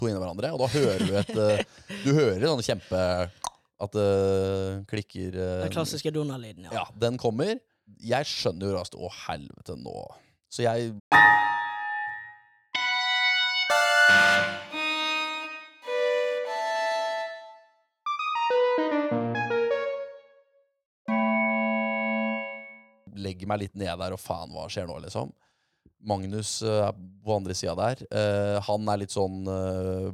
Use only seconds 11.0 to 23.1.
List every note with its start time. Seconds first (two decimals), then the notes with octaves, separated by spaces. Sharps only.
11.12 G#5 A#5 D#6 A6 A#6
12.76 F#5 B5
13.70 D5 F5 A5 F#6
14.09 G2 F3
14.72 D#4 D#6
15.84 B4 D5
16.47 E5 A5
18.06 D6
18.19 D#6
18.35 A#5
18.50 B4
18.78 D#4
18.91 D4
19.11 A#2
19.35 G#5
19.50 A#4
19.71 C#5
21.08 A3 C#5 E5 G5 B5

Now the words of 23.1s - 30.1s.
legger meg litt ned der, og faen, hva skjer nå, liksom? Magnus eh, er på andre sida der. Eh, han er litt sånn eh,